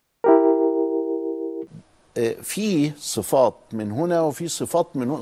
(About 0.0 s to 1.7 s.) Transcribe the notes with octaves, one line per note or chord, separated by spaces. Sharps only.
E4 G4 A#4